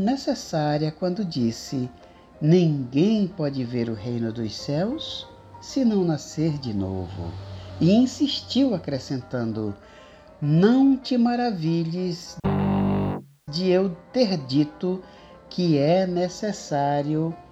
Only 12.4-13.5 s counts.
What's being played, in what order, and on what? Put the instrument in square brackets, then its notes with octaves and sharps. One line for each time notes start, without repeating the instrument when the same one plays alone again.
[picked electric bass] G1 G3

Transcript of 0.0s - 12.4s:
necessária quando disse: Ninguém pode ver o reino dos céus se não nascer de novo. E insistiu, acrescentando: Não te maravilhes